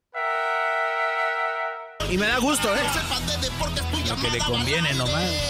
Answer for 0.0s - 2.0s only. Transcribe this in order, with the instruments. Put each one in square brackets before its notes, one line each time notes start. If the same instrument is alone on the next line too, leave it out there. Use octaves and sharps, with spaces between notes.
[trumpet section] A#4 E5 F#5 G5